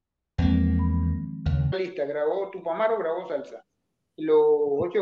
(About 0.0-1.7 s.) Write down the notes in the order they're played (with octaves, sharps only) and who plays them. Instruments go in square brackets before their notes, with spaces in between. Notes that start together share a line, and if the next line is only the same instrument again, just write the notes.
[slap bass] E2 A#3 [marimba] F3 G#3 C4
[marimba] B5
D#3
[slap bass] D#2 [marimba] C#3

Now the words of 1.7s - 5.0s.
lista. Grabó Tupamaro, grabó salsa. Los ocho